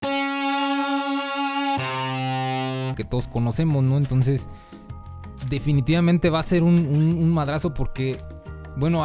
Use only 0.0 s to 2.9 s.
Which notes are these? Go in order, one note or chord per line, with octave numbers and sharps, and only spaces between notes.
C#4
C3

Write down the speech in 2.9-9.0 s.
que todos conocemos, ¿no? Entonces, definitivamente va a ser un, madrazo porque, bueno,